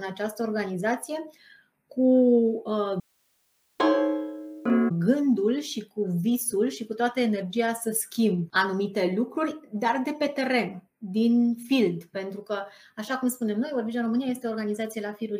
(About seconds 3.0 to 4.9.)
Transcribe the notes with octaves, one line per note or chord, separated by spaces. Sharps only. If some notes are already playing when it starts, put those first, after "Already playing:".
D#4 E4 A4 C5 C#5
A#3 C4 F#4 A4 C5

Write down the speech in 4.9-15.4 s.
gândul și cu visul și cu toată energia să schimb anumite lucruri, dar de pe teren, din field, pentru că, așa cum spunem noi, Vorbirea România este o organizație la firul